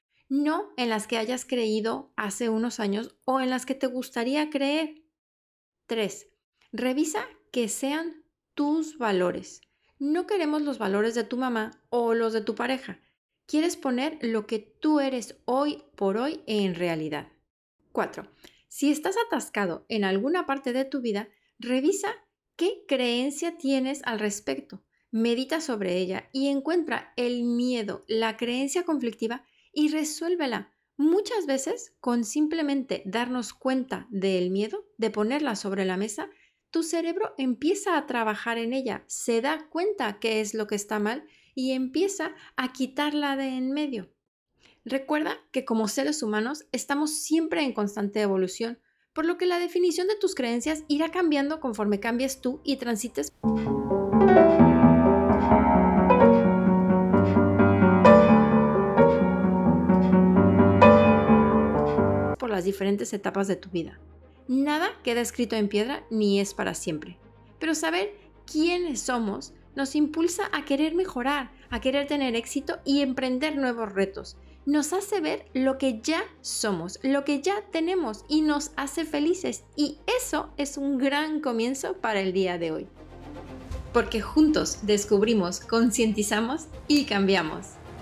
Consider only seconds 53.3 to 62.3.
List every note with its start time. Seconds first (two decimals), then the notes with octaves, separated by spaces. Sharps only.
53.43 D2
53.66 C#3
53.90 G3
54.12 D2
54.21 G4
54.28 F#4
54.36 G3 E4
54.59 E2
54.83 E2
55.06 G3
55.29 C#2
55.51 C#2
55.74 F#3
55.97 F#3
56.10 B4
56.20 A#2 A#4 C#5
56.44 F#3
56.66 F#3
56.89 F#3
57.13 G2
57.36 G2
57.59 G2
57.81 F#3
58.05 D2 B4 D5
58.28 D2
58.51 D2
58.75 G3
58.97 E2 A#4 C#5
59.20 F#3
59.44 F#3
59.66 E2
59.89 F#3
60.12 F#3
60.36 G2
60.59 G2
60.82 D2 B4 D5
61.05 D2
61.28 D2
61.51 D2
61.75 D3
61.98 G2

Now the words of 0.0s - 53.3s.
no en las que hayas creído hace unos años o en las que te gustaría creer. 3. Revisa que sean tus valores. No queremos los valores de tu mamá o los de tu pareja. Quieres poner lo que tú eres hoy por hoy en realidad. 4. Si estás atascado en alguna parte de tu vida, revisa qué creencia tienes al respecto. Medita sobre ella y encuentra el miedo, la creencia conflictiva y resuélvela. Muchas veces, con simplemente darnos cuenta del miedo, de ponerla sobre la mesa, tu cerebro empieza a trabajar en ella, se da cuenta qué es lo que está mal y empieza a quitarla de en medio. Recuerda que como seres humanos estamos siempre en constante evolución, por lo que la definición de tus creencias irá cambiando conforme cambies tú y transites